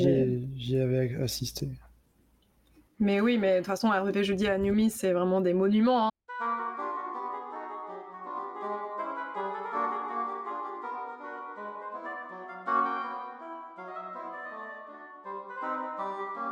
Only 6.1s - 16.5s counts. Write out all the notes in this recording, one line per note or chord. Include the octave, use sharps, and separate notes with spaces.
B4
A#3 A#4
F#4
D4 F4 G4
F#4
B3 G4
G#4
D#4 F#4 A4
G#4
F#3 G4
F#4
B3 D4 F4
G4
G#4
G#3 G4
C#4 E4 C5
B4
G3 G#4
A4
A#4
A#3 D4 F#4 A4
G#4
A#3 F#4
G4
D4 F4 G#4
G4
B3 A#4
A#4
D4 F#4 B4
A#4
G#3 B4
C5
B3 E4
D5
F#3
F5
A#3 C#4 F#4 F#5
G5
B3
E4
F#3 F5
D#5
E5
B3 E4 C5
D5
D#5
A3
D5
D4 F#4
G3 C5
B4
C5
C4 D#4 B4
G3 G4
A#3 C#4